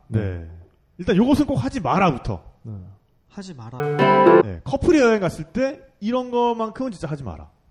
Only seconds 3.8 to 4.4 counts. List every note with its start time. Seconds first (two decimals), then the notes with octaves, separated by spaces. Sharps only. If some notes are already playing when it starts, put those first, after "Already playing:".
Already playing: D3
3.99 G3 C4 E4
4.26 E3 F4 A4